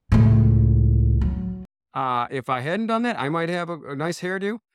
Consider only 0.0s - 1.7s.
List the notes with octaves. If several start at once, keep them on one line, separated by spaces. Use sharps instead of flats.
C#2 A2
F#3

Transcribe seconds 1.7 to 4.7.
Uh, if I hadn't done that, I might have a, a nice hairdo.